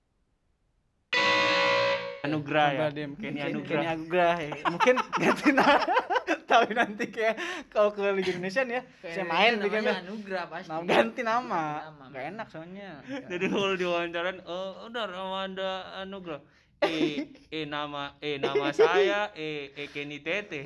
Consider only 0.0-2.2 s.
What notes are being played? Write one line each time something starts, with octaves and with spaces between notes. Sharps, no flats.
B4 C#5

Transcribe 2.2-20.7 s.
Anugrah ya. Kenny Kenny Anugrah. Ya. Mungkin ganti nama. Tapi nanti kayak kalau ke Liga Indonesia nih ya, Kayak saya main namanya bikinnya. Anugrah pasti. Nah, ganti nama. Nama. Gak enak soalnya. Jadi kalau diwawancarain, oh udah nama anda Anugrah. Eh, eh nama, eh nama saya, eh, eh Kenny Tete.